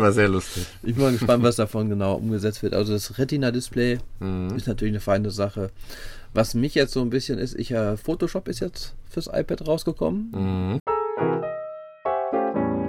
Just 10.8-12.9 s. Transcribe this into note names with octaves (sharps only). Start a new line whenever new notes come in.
G#4 A4 G#5 A#5 E6
C3 E3 F#4 G#4 A#4 B4
D#5
G4 C5 E5 F#5 G#5 C#6
A3 C#4 F4 G4 C5
E2 A2 G3 C#4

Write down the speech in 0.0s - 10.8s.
immer sehr lustig. Ich bin mal gespannt, was davon genau umgesetzt wird. Also das Retina-Display Mhm. ist natürlich eine feine Sache. Was mich jetzt so ein bisschen ist, ich äh, Photoshop ist jetzt fürs iPad rausgekommen. Mhm.